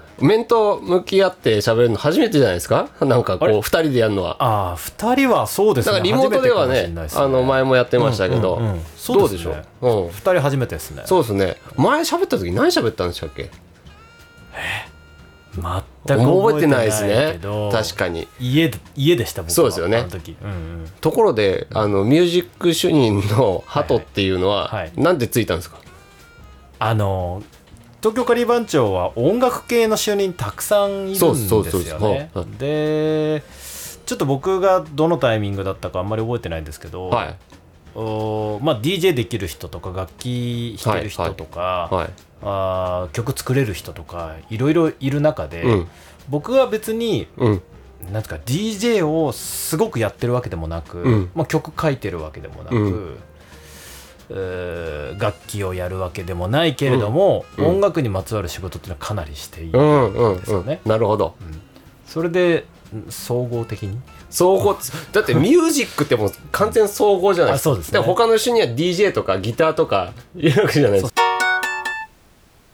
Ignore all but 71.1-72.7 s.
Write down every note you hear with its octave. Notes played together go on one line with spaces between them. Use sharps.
F#4 A#4 D5
F#5
A5
A5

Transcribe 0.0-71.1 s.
面と向き合って喋るの初めてじゃないですか？なんかこう二人でやるのは。ああ2人はそうですね。だからリモートではね初めてかもしれないですあの前もやってましたけど、うんうんうんどそううですね。でしょう、うん。2人初めてですね。そうですね。前喋った時何喋ったんでしたっけ？全く覚えてないですね。確かに。家で家でした僕は。そうですよね。あの時、うんうん、ところであのミュージック主任のハトっていうのは、はい。はい。なんでついたんですか？あの東京カリー番長は音楽系の主任たくさんいるんですよね。はい。でちょっと僕がどのタイミングだったかあんまり覚えてないんですけど、はい。おまあ、DJ できる人とか楽器弾ける人とか、はい あー曲作れる人とかいろいろいる中で、うん。僕は別にうん。なんか DJ をすごくやってるわけでもなく、うん。まあ、曲書いてるわけでもなく、楽器をやるわけでもないけれども、うん。音楽にまつわる仕事っていうのはかなりしている、うんですよね。なるほど。それでん総合的に？総合だってミュージックってもう完全総合じゃないですか。あそうですね。他の種には DJ とかギターとかいるわけじゃないですか。